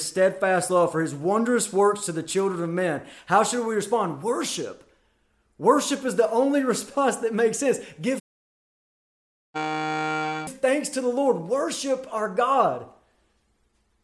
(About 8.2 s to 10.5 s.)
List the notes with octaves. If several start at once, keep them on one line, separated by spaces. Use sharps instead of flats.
D#3